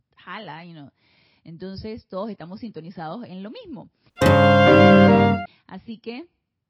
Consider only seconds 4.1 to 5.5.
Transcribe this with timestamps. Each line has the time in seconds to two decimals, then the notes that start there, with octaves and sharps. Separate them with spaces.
4.22 G2 C#3 C5 F5
4.66 G#1 G3
5.08 A#3